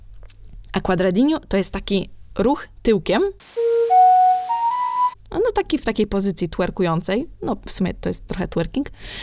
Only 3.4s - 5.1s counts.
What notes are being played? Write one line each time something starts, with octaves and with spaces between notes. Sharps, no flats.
A#4
F#5
A#5
B5